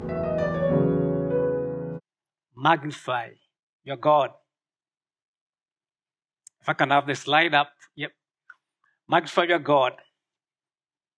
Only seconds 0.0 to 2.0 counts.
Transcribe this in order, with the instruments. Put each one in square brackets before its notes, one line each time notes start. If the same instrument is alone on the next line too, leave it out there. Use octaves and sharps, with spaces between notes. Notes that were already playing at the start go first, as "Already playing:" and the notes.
Already playing: [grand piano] F#1 E2 B2 F#3 A3
E5
D#5
D5
C#5
E2 C#3 F#3 B3
B4